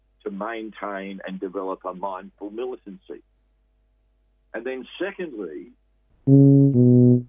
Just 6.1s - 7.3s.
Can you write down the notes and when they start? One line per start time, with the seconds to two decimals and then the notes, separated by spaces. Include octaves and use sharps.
6.28 C#3
6.73 B2